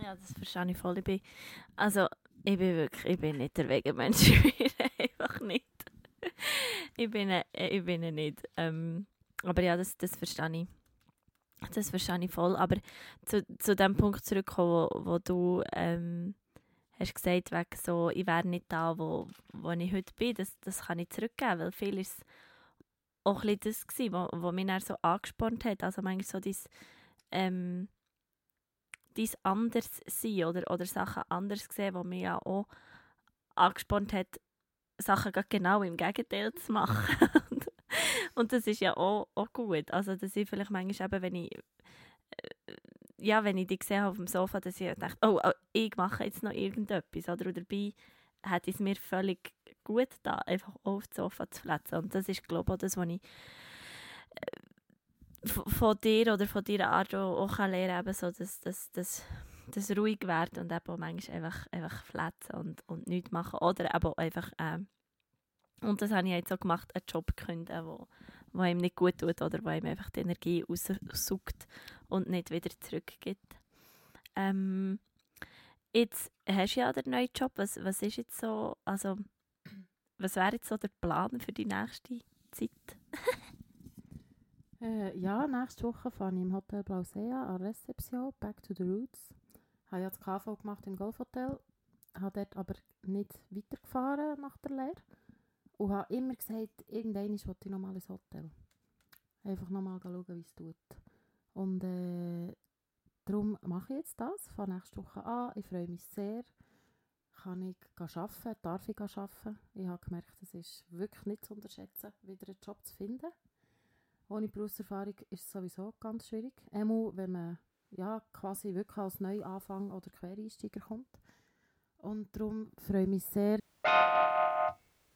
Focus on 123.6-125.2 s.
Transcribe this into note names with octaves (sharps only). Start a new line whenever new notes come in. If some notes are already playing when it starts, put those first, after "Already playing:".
D#5 F5 F#5 A5 C6 D#6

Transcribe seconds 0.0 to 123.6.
ja, das verstehe ich voll. Ich bin, also, ich bin wirklich, ich bin nicht der Wegemensch. ich einfach nicht. ich bin, ich bin nicht. Ähm, aber ja, das, das verstehe ich. Das verstehe ich voll. Aber zu, zu dem Punkt zurückkommen, wo, wo du ähm, hast gesagt, wegen so, ich wäre nicht da, wo, wo ich heute bin, das, das kann ich zurückgeben, weil viel ist auch ein das gewesen, wo, wo mich dann so angespornt hat, also manchmal so dieses ähm, dies anders sein oder, oder Sachen anders sehen, wo mich ja auch angespornt hat, Sachen genau im Gegenteil zu machen. und das ist ja auch, auch gut. Also, dass ich vielleicht manchmal eben, wenn ich äh, ja, wenn ich dich gesehen auf dem Sofa, dass ich dachte, oh, oh, ich mache jetzt noch irgendetwas. Oder und dabei hat es mir völlig gut da, einfach auf das Sofa zu fletzen. Und das ist, glaube ich, das, was ich äh, von dir oder von deiner Art auch, lernen kann, so das, das, das, das ruhig werden und eben manchmal einfach, einfach fletzen und, und nichts machen. Oder eben einfach, äh, und das habe ich jetzt auch gemacht, einen Job kündigen, wo, wo ihm nicht gut tut oder wo ihm einfach die Energie raussaugt und nicht wieder zurückgibt. Ähm, jetzt hast du ja den neuen Job. Was, was ist jetzt so, also was wäre jetzt so der Plan für die nächste Zeit? äh, ja, nächste Woche fahre ich im Hotel Blausea an Rezeption, Back to the Roots. Habe ja das KV gemacht im Golfhotel, habe dort aber nicht weitergefahren nach der Lehre und habe immer gesagt, irgendwann will ich nochmal ins Hotel. Einfach nochmal schauen, wie es tut. Und äh, darum mache ich jetzt das, fange nächste Woche an. Ich freue mich sehr. Kann ich arbeiten, darf ich arbeiten. Ich habe gemerkt, es ist wirklich nicht zu unterschätzen, wieder einen Job zu finden. Ohne Berufserfahrung ist es sowieso ganz schwierig. Einmal, wenn man ja, quasi wirklich als Neuanfang oder Quereinsteiger kommt. Und darum freue ich mich sehr,